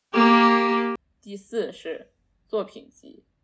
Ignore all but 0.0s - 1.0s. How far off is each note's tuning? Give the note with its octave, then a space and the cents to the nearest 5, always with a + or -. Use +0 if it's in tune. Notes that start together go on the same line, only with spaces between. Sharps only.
A#3 +0 G4 +0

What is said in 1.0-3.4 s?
第四是作品集，